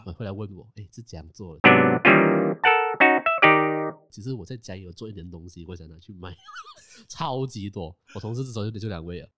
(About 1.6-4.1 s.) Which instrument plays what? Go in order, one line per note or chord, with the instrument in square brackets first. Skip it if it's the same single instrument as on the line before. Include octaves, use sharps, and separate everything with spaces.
[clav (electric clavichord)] G#2 C3 F#3 B3 D4 D5
D#3 E3 G3 A#3 C#4 F4
A4 A#4 F#5 A5
C#4 D#4 F#4
E5
D#3 D#4 G4 D5